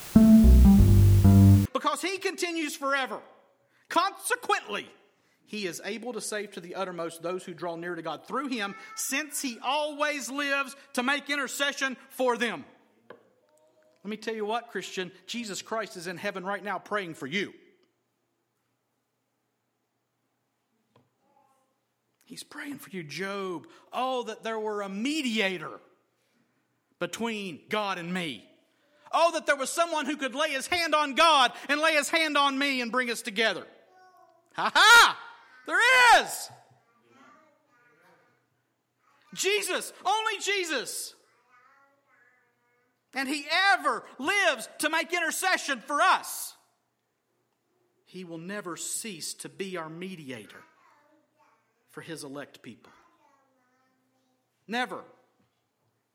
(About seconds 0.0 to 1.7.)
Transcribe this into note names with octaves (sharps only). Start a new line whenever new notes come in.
A3
B1
G3
G1
G2